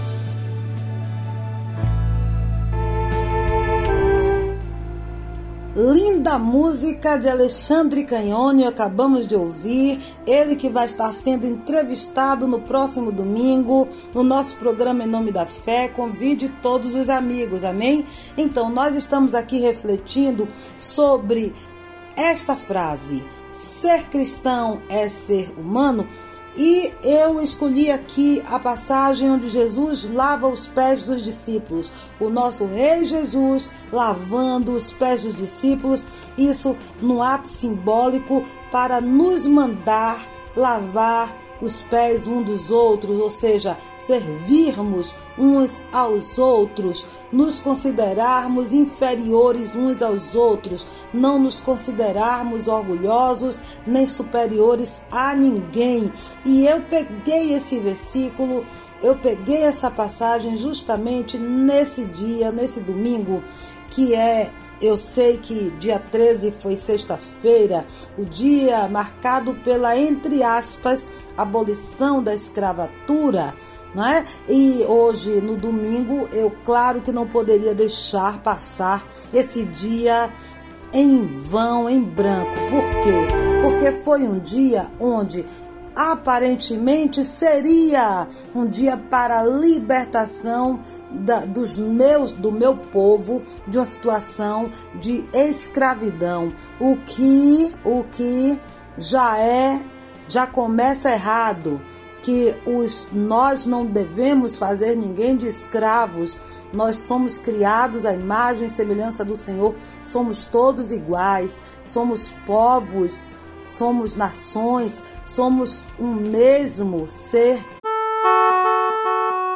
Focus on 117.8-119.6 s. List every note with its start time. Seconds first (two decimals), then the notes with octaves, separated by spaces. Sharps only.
117.84 A4
118.24 F#4
118.64 A4
119.05 F#4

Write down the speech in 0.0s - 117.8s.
Linda música de Alexandre Canhone, acabamos de ouvir. Ele que vai estar sendo entrevistado no próximo domingo no nosso programa Em Nome da Fé. Convide todos os amigos, amém? Então, nós estamos aqui refletindo sobre esta frase: ser cristão é ser humano. E eu escolhi aqui a passagem onde Jesus lava os pés dos discípulos. O nosso Rei Jesus lavando os pés dos discípulos, isso no ato simbólico para nos mandar lavar os pés um dos outros, ou seja, servirmos uns aos outros, nos considerarmos inferiores uns aos outros, não nos considerarmos orgulhosos nem superiores a ninguém. E eu peguei esse versículo, eu peguei essa passagem justamente nesse dia, nesse domingo, que é eu sei que dia 13 foi sexta-feira, o dia marcado pela, entre aspas, abolição da escravatura. Né? E hoje, no domingo, eu claro que não poderia deixar passar esse dia em vão, em branco. Por quê? Porque foi um dia onde aparentemente seria um dia para a libertação da, dos meus, do meu povo de uma situação de escravidão, o que, o que já é, já começa errado que os, nós não devemos fazer ninguém de escravos. Nós somos criados à imagem e semelhança do Senhor. Somos todos iguais. Somos povos somos nações, somos um mesmo ser,